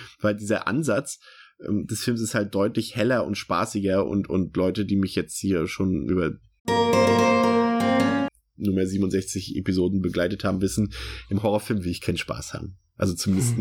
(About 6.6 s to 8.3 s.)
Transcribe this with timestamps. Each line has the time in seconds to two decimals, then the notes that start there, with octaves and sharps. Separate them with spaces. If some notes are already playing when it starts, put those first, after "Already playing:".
6.68 A#3 A#4
6.93 C5
7.07 A#4
7.18 C5
7.43 A#4
7.80 C4
8.00 C#4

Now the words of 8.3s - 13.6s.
Nummer 67 Episoden begleitet haben, wissen, im Horrorfilm will ich keinen Spaß haben. Also zumindest mhm.